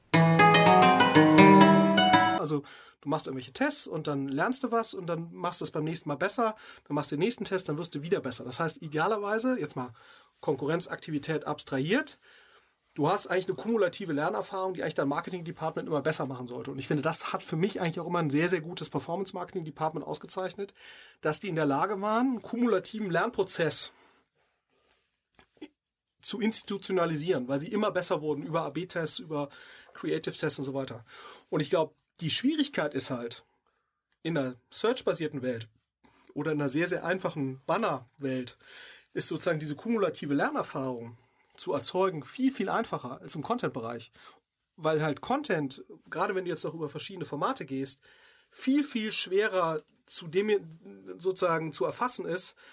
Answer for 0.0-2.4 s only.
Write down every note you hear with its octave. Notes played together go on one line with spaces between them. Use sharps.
E3
G#4
D#5
F#3
C4
B4
D#3
G3
E4
F#5
E4